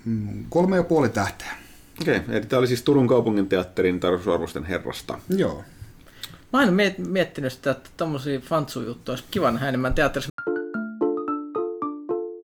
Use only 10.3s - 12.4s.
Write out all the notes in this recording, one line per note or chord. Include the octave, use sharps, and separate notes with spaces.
F6
D4 F4 A4
F#6
A3 F6
D4 F4 A4
D#6
D4 E6
F4 A4 D#6
D4 D6
F4 A4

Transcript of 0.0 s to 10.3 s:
mm, kolme ja puoli tähteä. Okei, okay, eli tämä oli siis Turun kaupungin teatterin Tarvisuarvosten herrasta. Joo. Mä oon miettinyt sitä, että tommosia fantsujuttuja olisi kiva nähdä enemmän teatterissa.